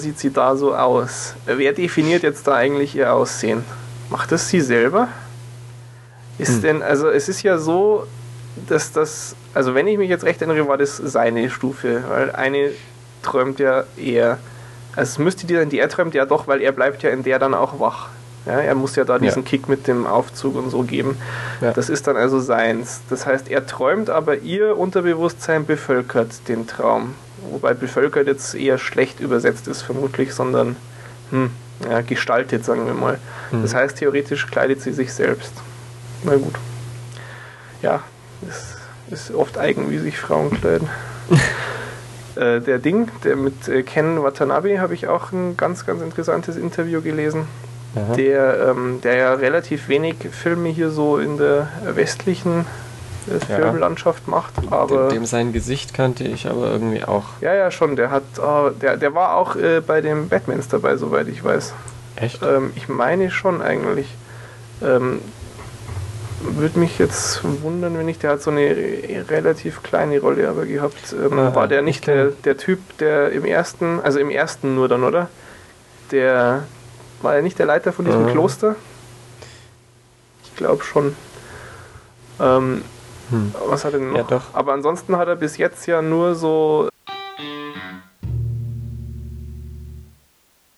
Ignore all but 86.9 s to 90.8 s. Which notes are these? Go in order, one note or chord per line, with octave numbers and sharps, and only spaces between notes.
G4
D3
F#2
D2 A#2